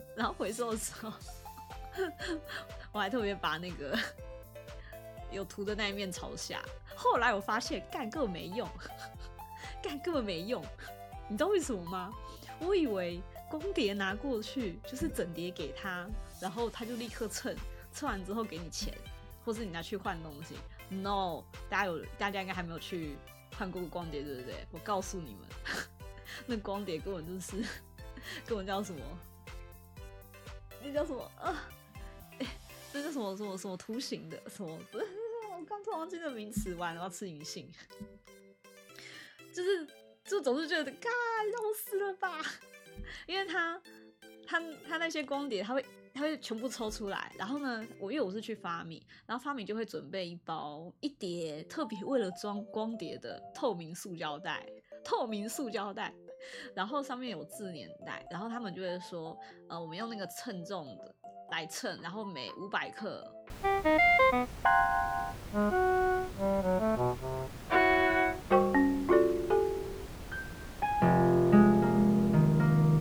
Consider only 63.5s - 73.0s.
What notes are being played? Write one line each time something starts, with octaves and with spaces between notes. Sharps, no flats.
G4
D#4
F5
C5
B3
F5 G5 A#5 C6 F#6 G#6
G#3
F#4
G3
F#3
A3
B2
C3
E4 F#4 C#5 F#5
G3 F#4 A#4 C5 G5 C#6
C#4
F4 F#4 A4 D5
G4 A4 G#5
G6
G#5
F1
G#3
A#3
D#3
A#3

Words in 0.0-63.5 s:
然后回收的时候，我还特别把那个有图的那一面朝下。后来我发现，干根本没用，干根本没用。你知道为什么吗？我以为光碟拿过去就是整碟给他，然后他就立刻称，称完之后给你钱，或是你拿去换东西。No，大家有大家应该还没有去 换过光碟，对不对？我告诉你们，那光碟根本就是。跟我叫什么？那叫什么啊？哎、欸，这叫什么什么什么图形的？什么？不是，我刚突然记得名词，完了要吃银杏。就是，就总是觉得，嘎，要死了吧？因为他，他，他那些光碟，他会，他会全部抽出来。然后呢，我因为我是去发米，然后发米就会准备一包一叠特别为了装光碟的透明塑胶袋，透明塑胶袋。然后上面有字年代，然后他们就会说，呃，我们用那个称重的来称，然后每五百克